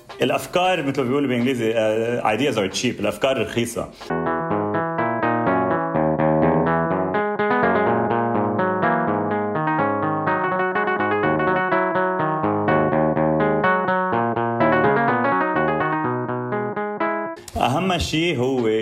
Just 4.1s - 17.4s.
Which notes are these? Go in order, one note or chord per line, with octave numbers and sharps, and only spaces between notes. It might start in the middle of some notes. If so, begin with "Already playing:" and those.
Already playing: E2 F#4
E3
G#2
E3
A#2 E4
A#2 D#4
F#2 C#4
E3
D#2
D#2
E2
E3
F#2
G#3
G#3
B3
F#2 A#3
G#3
A#2
A#2
G#2
F#3
E3 A#3
G#2
G#3
D#3
D#4
G#2 C#4
D#3
F#3 D#4
F#4
F#3
F#4
G#3 F#4
F#4
G#2 F#4
G#4
D#2 F#4
F#4
F#3
F#4
F#3 E4
F#3
D#3
G#2
D#2 F#4
D#2
D#2
G#3
F#3 F#4
F#3
A#2
A#2
D#2 E4
F#4
C#3 G#3
A#3
A#2 B3
C#4
F#3
D#4
D#2 F#4
G#4
D#3 F#4
D#4
B2
B2
G#3
G#3
G#3 E4